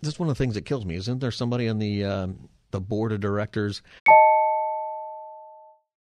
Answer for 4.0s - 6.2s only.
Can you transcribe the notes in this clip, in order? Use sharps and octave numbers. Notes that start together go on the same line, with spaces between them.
D#5 A5 C#7